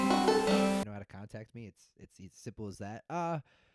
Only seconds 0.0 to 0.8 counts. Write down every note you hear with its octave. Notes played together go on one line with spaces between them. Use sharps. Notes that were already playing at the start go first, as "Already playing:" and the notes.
Already playing: G3 C4
F#4
A4
G3 C4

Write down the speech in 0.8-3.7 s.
know how to contact me. It's it's as simple as that. Uh